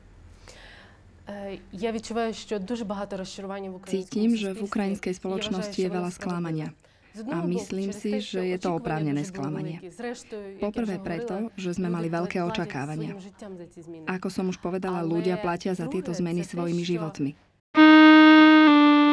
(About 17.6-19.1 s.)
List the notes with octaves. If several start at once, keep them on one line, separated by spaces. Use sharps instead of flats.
D#4
D4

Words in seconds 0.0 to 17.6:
Ja відчуваю, що дуже багато розчарування в Cítim, že v ukrajinskej spoločnosti je veľa sklamania. A myslím si, že je to oprávnené sklamanie. Poprvé preto, že sme mali veľké očakávania. Ako som už povedala, ľudia platia za tieto zmeny svojimi životmi.